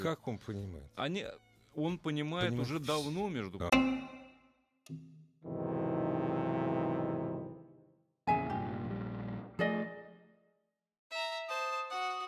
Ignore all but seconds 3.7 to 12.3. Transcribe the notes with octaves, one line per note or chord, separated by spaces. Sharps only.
C4
B1 E2 G#2 C3 D#3 E3
A#1 E2 C#3 G#4 E5 G#5
F1 G2 A#2 G4
A#1 G3
F3 A3 G#4 D5 D#5
E5 A#5
C5 A5 D#6
F#4 F#5 D#6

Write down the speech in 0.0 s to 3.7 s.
Как он понимает? Они, он понимает Понимает уже давно, между Ага.